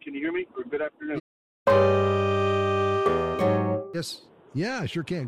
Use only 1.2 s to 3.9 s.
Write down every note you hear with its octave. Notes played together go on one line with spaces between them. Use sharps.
G2 G4 G#4 C#5 D#5 C6
E2 G#4
G#2 F#3 C#5